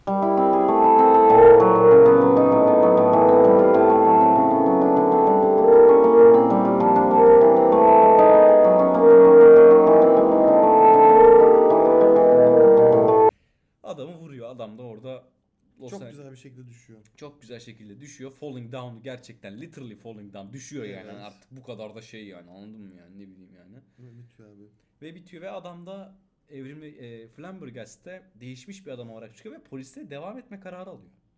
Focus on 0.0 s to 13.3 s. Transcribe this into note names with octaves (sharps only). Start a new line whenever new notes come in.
G3
E4
C4
G#4
A3
E4
C4
A4
A#2
A#3
F#3
A#2
C#3
B3
F#3
D#4
A2
B3
F#3
A2
E3
C4
G3
F4
A2
A3
F#3
C4
C#3
B3
F#3
D4
D3
C4
G3
D3
A#3
E4
C#4
A#3
A#2
C4
G3
F4
F3
D4
A#3
G4
E3
C4
A3
E3
G#3
D#4
B3
G#4
F#3
C#4
A#3
F#3
D#3
A#3
F#3
D#3
E3
C4
G#3
D#4
D3
A3
F3
D3
A#3
G4
D#4
B4
E3
B3
G#3
E3
B2
A#3
G3
B2
A2
A3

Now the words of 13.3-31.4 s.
adamı vuruyor. Adam da orada Los Çok Angeles- güzel bir şekilde düşüyor. çok güzel şekilde düşüyor. Falling down gerçekten literally falling down düşüyor yani. Evet. Yani artık bu kadar da şey yani anladın mı yani ne bileyim yani. Ve Bitiyor abi. Ve bitiyor ve adam da evrimli e, Flambergas'te değişmiş bir adam olarak çıkıyor ve poliste devam etme kararı alıyor.